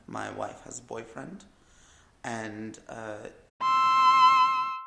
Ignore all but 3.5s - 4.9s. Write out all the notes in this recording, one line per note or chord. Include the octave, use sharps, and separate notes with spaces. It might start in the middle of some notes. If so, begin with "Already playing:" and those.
C6 E6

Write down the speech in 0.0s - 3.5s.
My wife has a boyfriend. And uh,